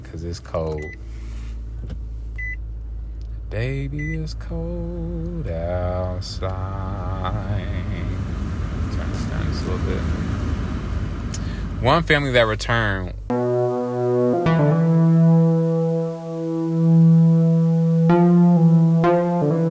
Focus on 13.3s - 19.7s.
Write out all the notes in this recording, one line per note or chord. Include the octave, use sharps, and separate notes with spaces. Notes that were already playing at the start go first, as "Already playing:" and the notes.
Already playing: B2
F3
E3
D3
E3
F3
E3
F3
D3
E3